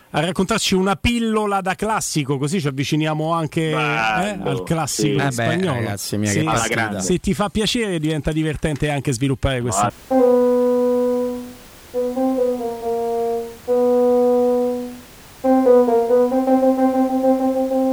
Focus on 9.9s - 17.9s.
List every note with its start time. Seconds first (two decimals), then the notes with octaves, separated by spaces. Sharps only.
10.11 C4
10.19 B3
11.94 B3
12.16 C4
12.37 B3
12.59 A#3
12.82 A#3
13.68 B3
15.44 C4
15.65 B3
15.87 A#3
16.09 B3
16.31 C4
16.47 C4
16.62 C4
16.77 C4
16.93 C4
17.08 C4
17.23 C4
17.39 C4
17.55 C4
17.70 C4